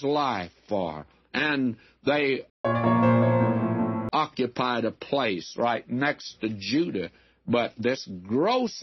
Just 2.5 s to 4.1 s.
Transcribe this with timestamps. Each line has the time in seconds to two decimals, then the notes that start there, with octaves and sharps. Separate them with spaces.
2.64 A#2 C#5
2.75 D5
2.84 F3 A#3 C#5
3.03 A#2 C5
3.22 F3 A#3 C#5
3.40 A2
3.60 F3 A3
3.79 A2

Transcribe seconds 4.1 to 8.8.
occupied a place right next to Judah. But this gross